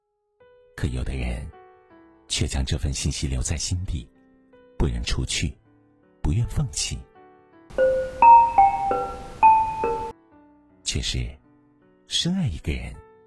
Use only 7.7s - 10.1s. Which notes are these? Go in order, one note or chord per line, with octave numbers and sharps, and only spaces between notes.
C5
A#5
G5
B4
A5
A#4